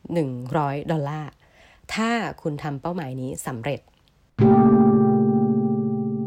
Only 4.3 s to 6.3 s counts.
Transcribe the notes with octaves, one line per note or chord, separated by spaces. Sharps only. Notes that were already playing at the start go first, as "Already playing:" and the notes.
A#2 C#3 A3 G4